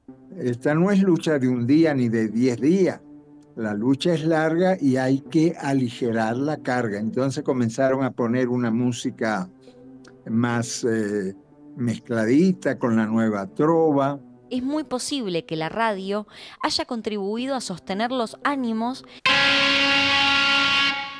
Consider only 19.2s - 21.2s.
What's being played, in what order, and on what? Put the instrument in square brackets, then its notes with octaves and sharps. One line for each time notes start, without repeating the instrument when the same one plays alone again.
[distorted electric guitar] C#4 C5